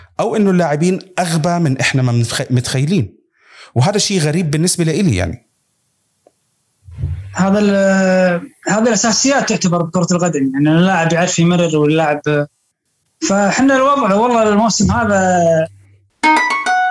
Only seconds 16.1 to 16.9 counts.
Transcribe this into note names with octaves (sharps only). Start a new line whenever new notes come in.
D#4
B5
C#6
F#5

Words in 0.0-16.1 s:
أو إنه اللاعبين أغبى من إحنا ما متخيلين. وهذا شيء غريب بالنسبة لإلي يعني. هذا هذه الأساسيات تعتبر بكرة القدم يعني اللاعب يعرف يمرر واللاعب فاحنا الوضع والله الموسم هذا